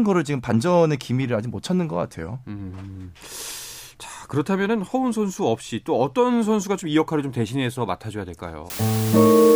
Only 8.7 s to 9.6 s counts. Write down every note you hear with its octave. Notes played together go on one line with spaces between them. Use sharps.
A2
A3 D#4 A#4 C#5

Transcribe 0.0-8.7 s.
거를 지금 반전의 기미를 아직 못 찾는 것 같아요. 음. 자, 그렇다면은 허운 선수 없이 또 어떤 선수가 좀 이 역할을 좀 대신해서 맡아줘야 될까요?